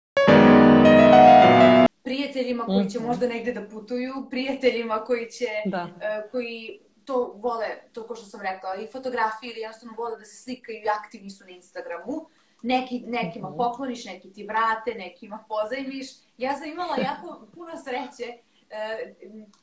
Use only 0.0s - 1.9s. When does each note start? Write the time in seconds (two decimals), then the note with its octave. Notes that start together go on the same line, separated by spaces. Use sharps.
0.17 C#5
0.27 F#2 D#3 G#3 B3 D5
0.85 D#5
0.99 E5
1.13 F#5
1.28 F5
1.42 A#2 F#3 B3 F5
1.60 E5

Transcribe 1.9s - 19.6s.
prijateljima koji će Mhm. možda negde da putuju, prijateljima koji će Da. e, koji to vole, to ko što sam rekla, i fotografije ili jednostavno vole da se slikaju i aktivni su na Instagramu. Neki, nekima Mhm. pokloniš, neki ti vrate, nekima pozajmiš. Ja sam imala jako puno sreće e,